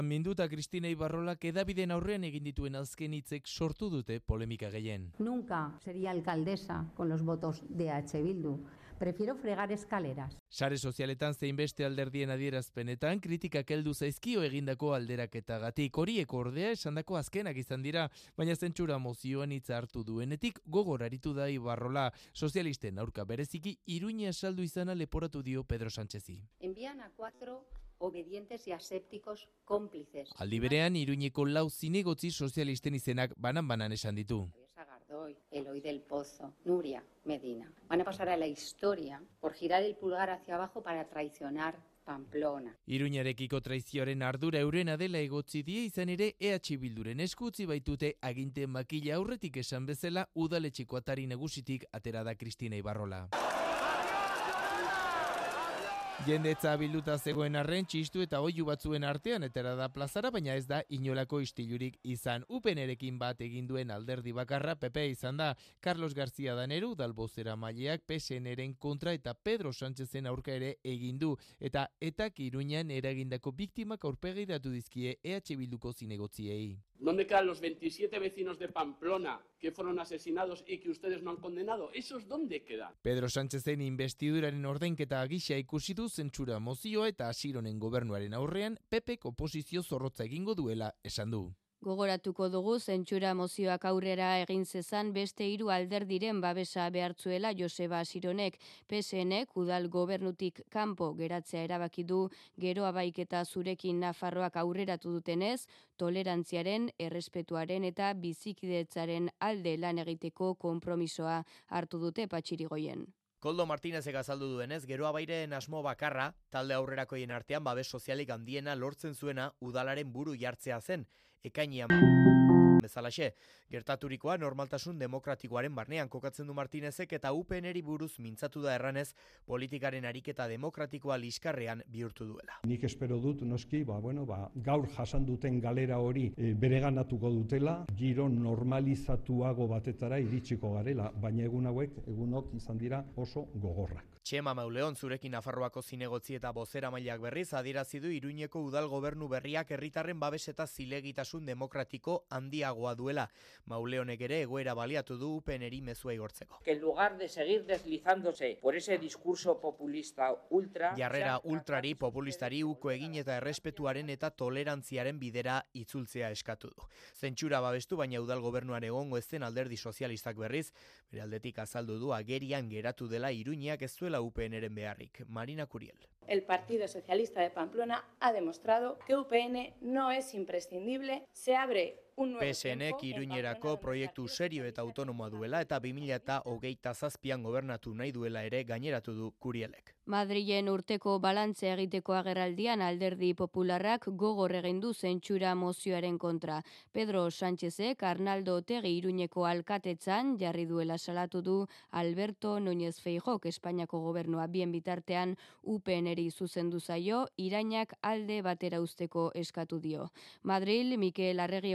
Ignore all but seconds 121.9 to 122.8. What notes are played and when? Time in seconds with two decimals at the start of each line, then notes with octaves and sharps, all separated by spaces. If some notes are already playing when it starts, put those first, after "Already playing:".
Already playing: F3 G6 A#6
122.02 C3
122.26 C3
122.49 F3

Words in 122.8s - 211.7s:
bezalaxe. Gertaturikoa normaltasun demokratikoaren barnean kokatzen du Martínezek eta UPNeri buruz mintzatu da erranez politikaren ariketa demokratikoa liskarrean bihurtu duela. Nik espero dut noski, ba, bueno, ba, gaur jasan duten galera hori e, bereganatuko dutela, giro normalizatuago batetara iritsiko garela, baina egun hauek egunok izan dira oso gogorrak. Txema Mauleon zurekin Nafarroako zinegotzi eta bozera mailak berriz adierazi du Iruñeko udal gobernu berriak herritarren babes eta zilegitasun demokratiko handiagoa duela. Mauleonek ere egoera baliatu du UPNeri mezua igortzeko. Que en lugar de seguir deslizándose por ese discurso populista ultra... Jarrera ultrari populistari uko egin eta errespetuaren eta tolerantziaren bidera itzultzea eskatu du. Zentsura babestu baina udal gobernuan egongo ez zen alderdi sozialistak berriz, bere aldetik azaldu du agerian geratu dela Iruñak ez duela UPNren beharrik. Marina Curiel. El Partido Socialista de Pamplona ha demostrado que UPN no es imprescindible, se abre PSNek iruñerako proiektu serio eta autonomoa duela eta 2000 eta hogeita zazpian gobernatu nahi duela ere gaineratu du kurielek. Madrilen urteko balantze egiteko agerraldian alderdi popularrak gogor egin du zentsura mozioaren kontra. Pedro Sánchezek Arnaldo Otegi iruñeko alkatetzan jarri duela salatu du Alberto Núñez Feijok Espainiako gobernua bien bitartean UPNeri zuzendu zaio irainak alde batera usteko eskatu dio. Madril Mikel Arregi